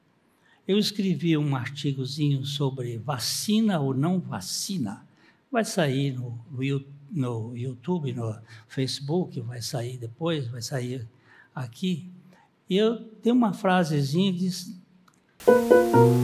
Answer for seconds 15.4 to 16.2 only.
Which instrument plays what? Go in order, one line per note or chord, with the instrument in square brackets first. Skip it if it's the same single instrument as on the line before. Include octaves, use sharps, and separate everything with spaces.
[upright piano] A#3 B4
F4 B4
B2 A#4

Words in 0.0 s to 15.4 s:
Eu escrevi um artigozinho sobre vacina ou não vacina. Vai sair no, no YouTube, no Facebook, vai sair depois, vai sair aqui. E eu tenho uma frasezinha que diz: